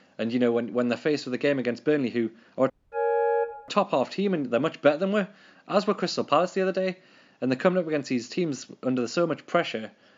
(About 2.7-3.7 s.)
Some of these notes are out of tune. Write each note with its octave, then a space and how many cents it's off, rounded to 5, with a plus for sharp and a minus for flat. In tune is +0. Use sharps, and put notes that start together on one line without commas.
A#4 +0 C#5 +5 G#5 +10